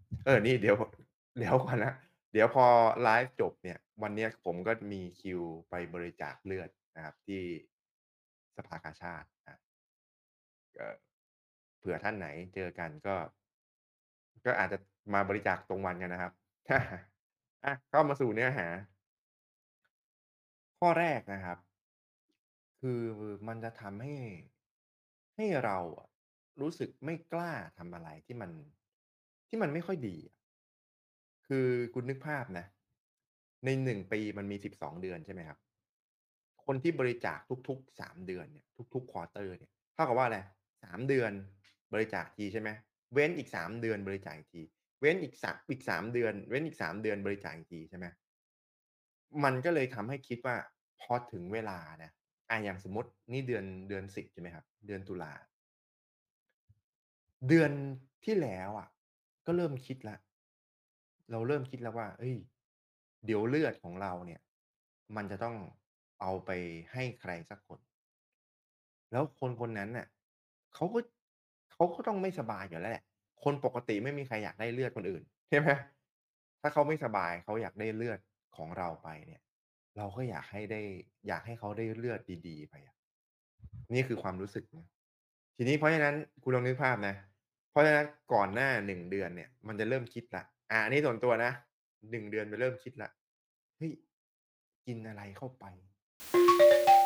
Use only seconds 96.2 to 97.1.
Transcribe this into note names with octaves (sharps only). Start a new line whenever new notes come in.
F4
C#6
D5
C#5
G5